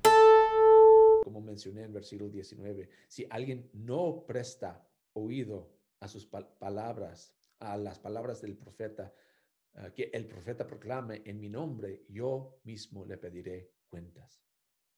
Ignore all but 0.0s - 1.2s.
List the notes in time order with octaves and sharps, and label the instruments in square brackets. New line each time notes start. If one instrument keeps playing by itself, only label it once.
[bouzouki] A4